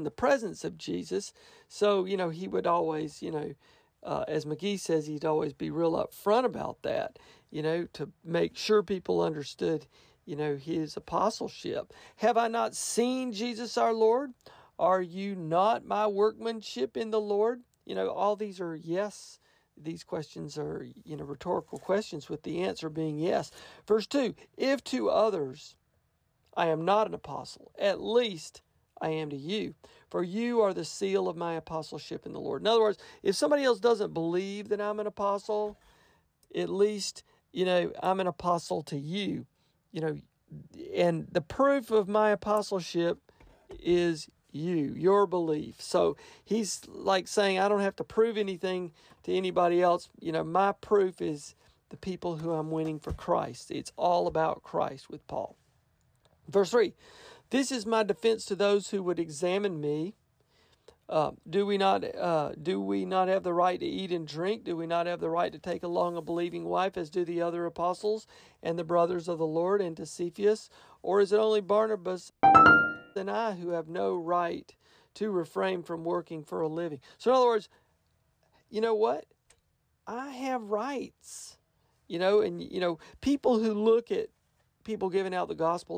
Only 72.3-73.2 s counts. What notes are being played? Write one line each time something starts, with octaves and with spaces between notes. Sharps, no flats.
G5
E6
F6